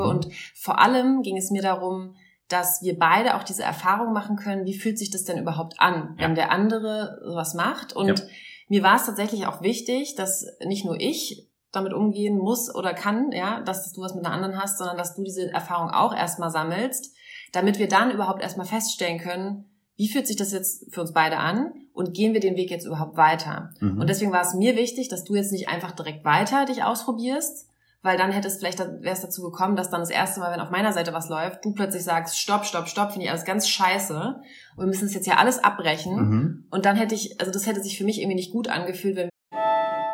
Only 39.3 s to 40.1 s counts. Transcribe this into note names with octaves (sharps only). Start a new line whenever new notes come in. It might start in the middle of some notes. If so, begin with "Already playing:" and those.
E5 A5